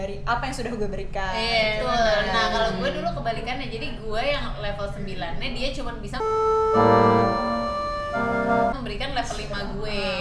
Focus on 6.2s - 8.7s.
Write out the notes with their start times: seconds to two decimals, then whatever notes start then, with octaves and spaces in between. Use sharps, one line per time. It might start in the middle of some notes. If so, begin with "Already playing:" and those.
Already playing: A4
6.73 A2 G3 A#3 D5
8.13 C3 G3 A#3 F5
8.31 F5
8.48 F5